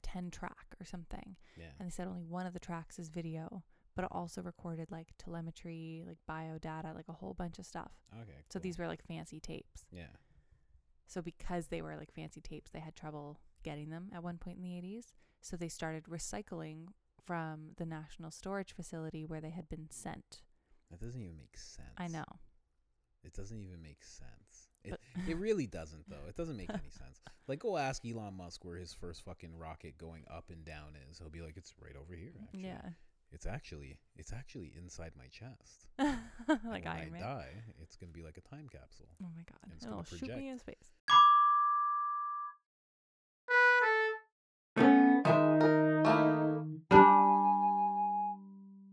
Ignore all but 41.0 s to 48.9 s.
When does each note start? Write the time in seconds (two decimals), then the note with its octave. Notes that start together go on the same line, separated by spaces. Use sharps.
41.08 B5 D6 G#6
43.49 B4
43.81 A4
44.77 A3 B3 C#4
45.25 D#3 G#3 D#4 E5
45.61 A#4
46.05 A3 A#3 E4
46.91 G3 D4 G#5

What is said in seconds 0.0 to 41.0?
10 track or something. Yeah. And they said only one of the tracks is video, but it also recorded like telemetry, like bio data, like a whole bunch of stuff. Okay. So these were like fancy tapes. Yeah. So because they were like fancy tapes, they had trouble getting them at one point in the 80s. So they started recycling from the National Storage Facility where they had been sent. That doesn't even make sense. I know. It doesn't even make sense. It it really doesn't though. It doesn't make any sense. Like go ask Elon Musk where his first fucking rocket going up and down is. He'll be like, it's right over here. Actually. yeah. It's actually it's actually inside my chest. Like when Iron I Man. die, it's gonna be like a time capsule. Oh my god. And it's It'll gonna shoot me project. in space.